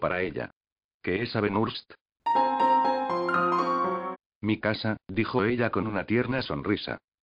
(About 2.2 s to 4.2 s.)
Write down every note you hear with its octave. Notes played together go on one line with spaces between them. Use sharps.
A#5
C4 G#5
C4 A#5
C4 G#5
F3 C6
F6
F3 D#6
C6
C4 C#6
F#3